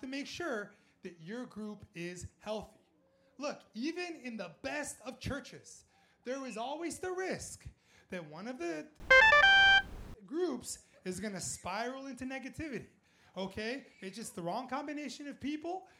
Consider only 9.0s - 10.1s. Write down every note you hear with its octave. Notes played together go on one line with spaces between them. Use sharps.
C5
A5
D5
G5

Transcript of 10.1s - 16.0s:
groups is going to spiral into negativity. Okay? It's just the wrong combination of people.